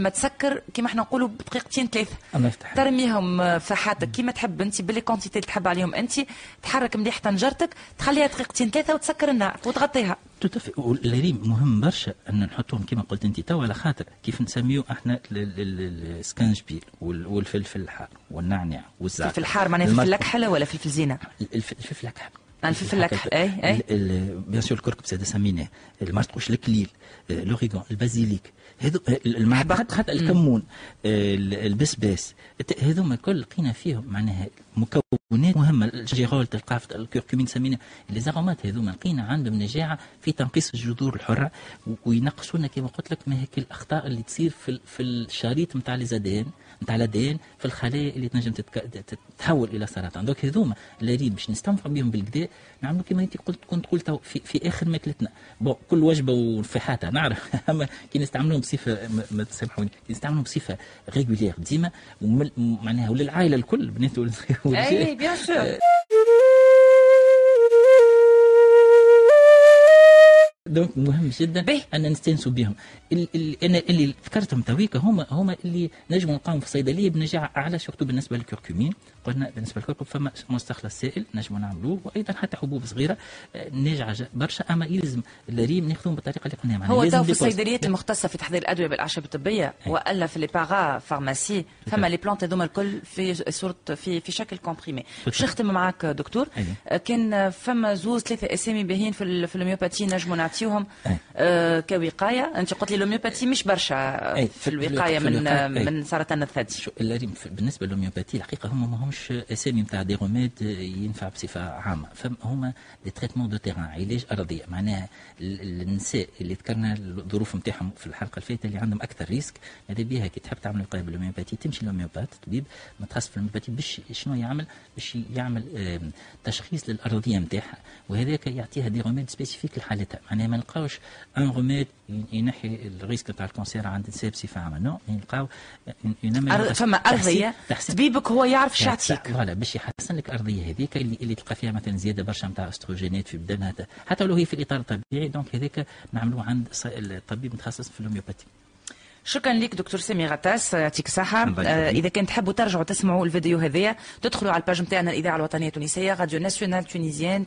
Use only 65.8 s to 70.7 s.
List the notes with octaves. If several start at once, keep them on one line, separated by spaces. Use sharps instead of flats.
F5
A4
A#4
C5
A#4
A#4
C5
A#4
D5
D#5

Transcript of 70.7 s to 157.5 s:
donc مهم جدا. أن نستانسوا بهم. أنا اللي ذكرتهم تويكا هما هما اللي نجموا نلقاهم في الصيدليه بنجاعة أعلى surtout بالنسبة للكركمين قلنا بالنسبة للكركم فما مستخلص سائل نجموا نعملوه وأيضا حتى حبوب صغيرة آه، ناجعه برشا أما يلزم الريم ناخذهم بالطريقة اللي قلناها معناها هو تو في. الصيدليات المختصة في تحضير الأدوية بالأعشاب الطبية وألا في les parapharmacies فما les plantes هذوما الكل في صورة في في شكل comprimés باش نختم معاك دكتور. آه، كان فما زوز ثلاثة أسامي باهين في في ال homéopathie نجموا نعطيوهم. آه، كوقاية أنت قلت لي ال homéopathie مش برشا في الوقاية من. من سرطان الثدي الريم بالنسبة لل homéopathie الحقيقة هما ما همش اسامي نتاع des remèdes ينفع بصفه عامه فما des traitements de terrain علاج ارضيه معناها ال- ال- النساء اللي ذكرنا الظروف نتاعهم في الحلقة الفاتته اللي عندهم أكثر risque ماذا بها كي تحب تعمل وقايه بال homéopathie تمشي لل homéopathe طبيب متخصص في ال homéopathie باش شنو يعمل؟ باش يعمل تشخيص للارضيه نتاعها وهذاك يعطيها des remèdes spécifiques لحالتها. معناها ما نلقاوش un remède ينحي ال risque نتاع ال cancer عند النساء بصفه عامه non نلقاو فما أرضية طبيبك هو يعرف شو يعطيك voilà باش يحسن لك الارضيه هذيك اللي, اللي تلقى فيها مثلا زيادة برشا نتاع أستروجينات في بدنها حتى- حتى لو هي في الإطار الطبيعي donc هذاك نعملوه عند الطبيب متخصص في ال homéopathie شكرا لك دكتور سامي غطاس. يعطيك الصحة. آه إذا كان تحبوا ترجعوا تسمعوا الفيديو هذايا تدخلوا على ال page نتاعنا الإذاعة الوطنية التونسية Radio Nationale Tunisienne